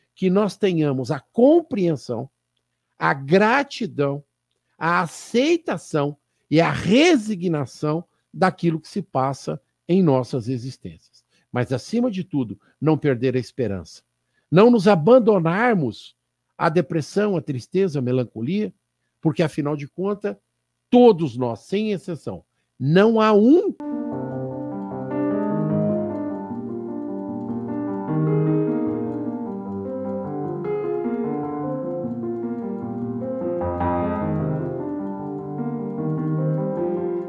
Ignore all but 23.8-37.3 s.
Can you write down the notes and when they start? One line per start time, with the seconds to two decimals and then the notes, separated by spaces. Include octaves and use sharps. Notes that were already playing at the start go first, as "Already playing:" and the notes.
Already playing: D4
23.91 A#3
24.12 C3
24.31 C3
24.51 D4
24.71 G3
24.91 C3
25.11 D4
25.30 G#3
25.50 D#3
25.70 G#2
25.89 F4
26.10 D4
26.30 G3
26.50 A#2
26.69 F4
26.88 D4
27.08 G3
27.28 A#2
27.48 A#2
27.68 D4
27.87 G3
28.08 D#3
28.27 G#4
28.47 D#4
28.67 A#3
28.86 A#2
29.07 D4
29.26 A#3
29.46 G3
29.65 G2
29.85 C4
30.05 G3
30.24 D3
30.44 F3
30.64 G#4
30.84 F4
31.04 A#3
31.24 D3
31.43 D3
31.63 C4
31.83 F3
32.03 A#2
32.23 F4
32.43 A#3
32.62 G3
32.82 A#2
33.01 A#2
33.21 C4
33.41 F3
33.61 F2
33.80 F2
34.00 G#3
34.20 D#3
34.39 C3
34.60 F4
34.80 D4
34.99 G3
35.19 D3
35.39 D3
35.58 A#3
35.78 G3
35.98 D#3
36.18 D#3
36.38 C4
36.58 G3
36.77 F3
36.97 F4